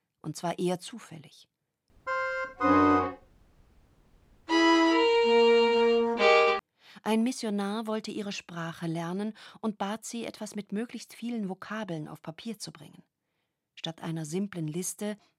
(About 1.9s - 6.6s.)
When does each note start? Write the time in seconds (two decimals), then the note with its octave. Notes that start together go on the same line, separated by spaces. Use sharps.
2.07 C5 C6 F6
2.61 F#2 C#4 D4 F#4 B4 C5 C6 D#6
4.49 E4 G#4 B5
4.90 A#4
5.24 A#3
5.73 A#3
6.17 G#3 G4 A#4